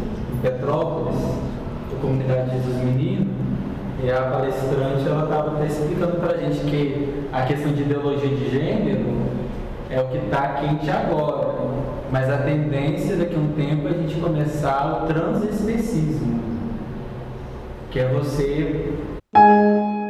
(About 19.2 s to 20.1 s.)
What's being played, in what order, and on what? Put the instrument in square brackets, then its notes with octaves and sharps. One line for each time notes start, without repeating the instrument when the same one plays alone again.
[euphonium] G#3 [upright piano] G#5